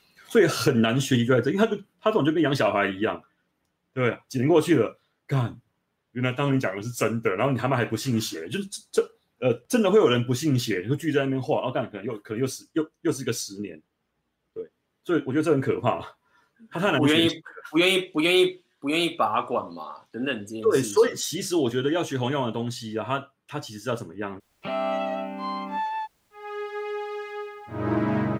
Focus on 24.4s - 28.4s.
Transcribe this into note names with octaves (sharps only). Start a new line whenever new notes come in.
G3 C4 D4 E5
C6
A5
G#4
F#2 A#2 C#3 G#3 D#4 E4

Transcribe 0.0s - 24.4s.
所以很难学习就在这，因为他就他这种就跟养小孩一样，对，几年过去了，干，原来当你讲的是真的，然后你他妈还不信邪，就是这。呃，真的会有人不信邪，就聚在那边画，然后干可能又可能又是又又是一个十年，对，所以我觉得这很可怕。他太难不愿意不愿意不愿意不愿意把管嘛，等等这些。对，所以其实我觉得要学红药丸的东西啊，他他其实是要怎么样？